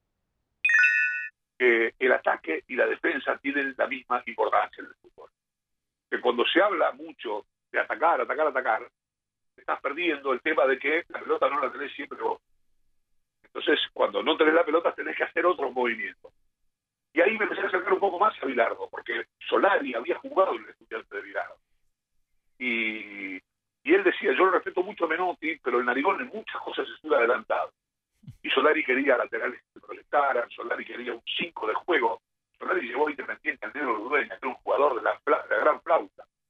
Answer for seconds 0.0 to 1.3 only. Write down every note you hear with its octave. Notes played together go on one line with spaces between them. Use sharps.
F#6 A6 A#6 D#7 E7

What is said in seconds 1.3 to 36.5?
que el ataque y la defensa tienen la misma importancia en el fútbol. Que cuando se habla mucho de atacar, atacar, atacar, estás perdiendo el tema de que la pelota no la tenés siempre vos. Entonces, cuando no tenés la pelota, tenés que hacer otros movimientos. Y ahí me empecé a acercar un poco más a Bilardo, porque Solari había jugado en el estudiante de Bilardo. Y, él decía, yo lo respeto mucho a Menotti, pero el Narigón en muchas cosas estuvo adelantado. Y Solari quería laterales que proyectaran, Solari quería un 5 de juego. Solari llevó Independiente al Negro Dueña, que era un jugador de la, la gran flauta.